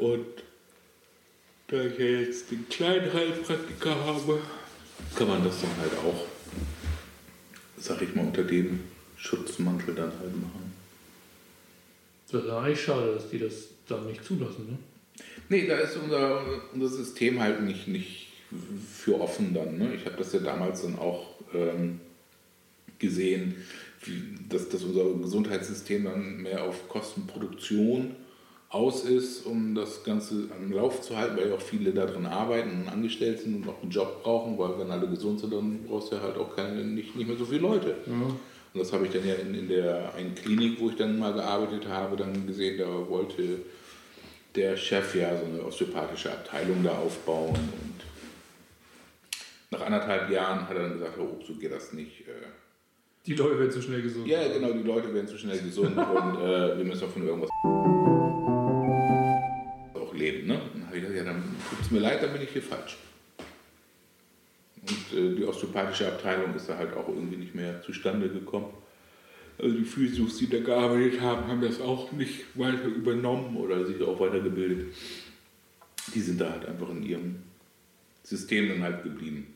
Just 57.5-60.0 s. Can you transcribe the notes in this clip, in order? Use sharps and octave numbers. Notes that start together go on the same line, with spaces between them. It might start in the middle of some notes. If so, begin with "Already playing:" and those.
Already playing: A5
E3 G3
D#3 F#3
C3 E3
B2
C3
F#5
C3 G5
C3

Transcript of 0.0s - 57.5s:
Und da ich ja jetzt den kleinen Heilpraktiker habe, kann man das dann halt auch, sag ich mal, unter dem Schutzmantel dann halt machen. Das ist eigentlich schade, dass die das dann nicht zulassen. Ne? Nee, da ist unser, unser System halt nicht, nicht für offen dann. Ne? Ich habe das ja damals dann auch ähm, gesehen, wie, dass, dass unser Gesundheitssystem dann mehr auf Kostenproduktion aus ist, um das Ganze am Lauf zu halten, weil ja auch viele da drin arbeiten und angestellt sind und noch einen Job brauchen, weil wenn alle gesund sind, dann brauchst du ja halt auch keine, nicht, nicht mehr so viele Leute. Und das habe ich dann ja in, in der einen Klinik, wo ich dann mal gearbeitet habe, dann gesehen, da wollte der Chef ja so eine osteopathische Abteilung da aufbauen und nach anderthalb Jahren hat er dann gesagt, oh, so geht das nicht. äh. Die Leute werden zu schnell gesund. Ja, genau, die Leute werden zu schnell gesund und äh, wir müssen doch von irgendwas